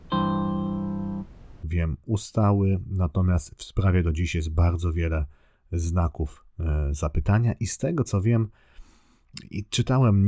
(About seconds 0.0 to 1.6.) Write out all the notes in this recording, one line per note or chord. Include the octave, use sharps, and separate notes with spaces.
G2 E3 C5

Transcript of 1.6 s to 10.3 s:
wiem, ustały, natomiast w sprawie do dziś jest bardzo wiele znaków e, zapytania, i z tego co wiem, i czytałem,